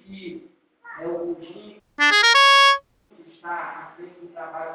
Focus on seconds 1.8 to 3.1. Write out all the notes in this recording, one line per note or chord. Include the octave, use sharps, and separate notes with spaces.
D4
G#4
A#4
C#5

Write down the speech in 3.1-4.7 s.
que está à frente do trabalho